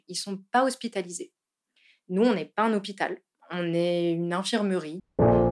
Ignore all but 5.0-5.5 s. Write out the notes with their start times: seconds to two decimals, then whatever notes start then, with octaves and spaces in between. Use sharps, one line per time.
5.19 A#1 A#2 A4 C5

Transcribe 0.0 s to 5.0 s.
Ils sont pas hospitalisés. Nous, on n'est pas un hôpital. On est une infirmerie.